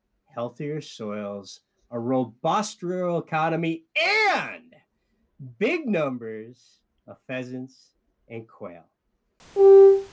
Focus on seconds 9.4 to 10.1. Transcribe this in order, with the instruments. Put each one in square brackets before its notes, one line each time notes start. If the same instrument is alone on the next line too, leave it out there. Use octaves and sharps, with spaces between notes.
[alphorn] G4